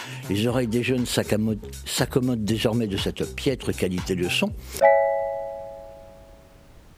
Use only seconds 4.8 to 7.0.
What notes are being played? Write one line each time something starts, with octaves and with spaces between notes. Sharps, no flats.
C#5 E5 G#5 B6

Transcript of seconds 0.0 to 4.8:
Les oreilles des jeunes s'accommodent désormais de cette piètre qualité de son,